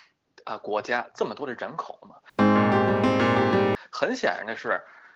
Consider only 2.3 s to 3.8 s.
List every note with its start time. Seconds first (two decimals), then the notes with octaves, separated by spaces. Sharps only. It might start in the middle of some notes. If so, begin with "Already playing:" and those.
2.39 G#2 C4
2.55 A#2
2.72 G4
2.88 G3
3.04 C4
3.20 A#2
3.36 G4
3.53 G3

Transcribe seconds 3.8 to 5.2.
很显然的是，